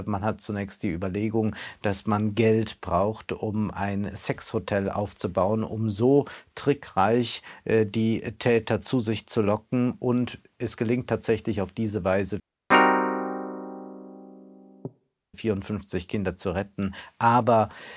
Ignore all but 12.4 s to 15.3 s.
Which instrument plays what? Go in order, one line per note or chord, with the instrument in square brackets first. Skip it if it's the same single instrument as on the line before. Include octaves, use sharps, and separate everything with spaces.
[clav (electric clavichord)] G3 C4 D#4 F#4 A#4 A#5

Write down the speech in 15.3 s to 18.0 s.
54 Kinder zu retten. Aber